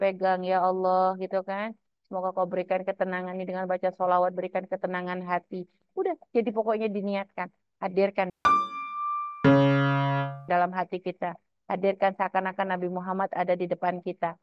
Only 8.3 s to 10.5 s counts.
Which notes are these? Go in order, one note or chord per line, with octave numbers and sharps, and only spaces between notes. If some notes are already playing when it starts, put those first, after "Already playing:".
D6
C#3